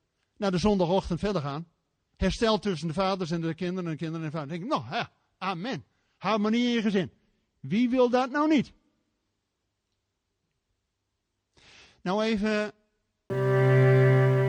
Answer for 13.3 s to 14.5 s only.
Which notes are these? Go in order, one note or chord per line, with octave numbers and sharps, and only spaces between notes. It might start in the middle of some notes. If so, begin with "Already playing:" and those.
Already playing: C3 G3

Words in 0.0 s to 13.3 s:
naar de zondagochtend verder gaan. Herstel tussen de vaders en de kinderen en de kinderen en de vaders. Dan denk ik, nou, ja, amen. Harmonie in je gezin. Wie wil dat nou niet? Nou even